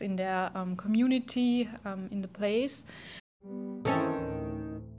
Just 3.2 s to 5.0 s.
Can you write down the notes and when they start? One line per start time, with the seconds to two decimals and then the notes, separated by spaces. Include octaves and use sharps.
3.44 G3 B3
3.85 G2 D#3 E3 C4 C#4 E4 A4
4.17 D2 A2